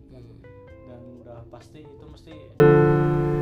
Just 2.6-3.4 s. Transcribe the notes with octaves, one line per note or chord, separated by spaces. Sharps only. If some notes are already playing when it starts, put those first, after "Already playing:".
Already playing: D3 F3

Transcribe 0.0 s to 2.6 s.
Hmm. Dan udah pasti itu mesti